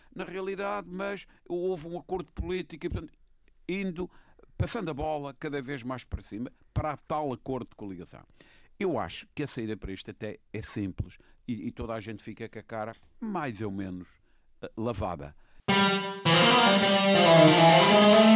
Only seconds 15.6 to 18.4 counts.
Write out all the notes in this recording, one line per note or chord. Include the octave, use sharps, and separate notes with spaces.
G3
E3
F3
A#3
B3
A#3
G3
G3
F3
E3
D#3
F3
E3
F3
G3
G#3
G#3
A3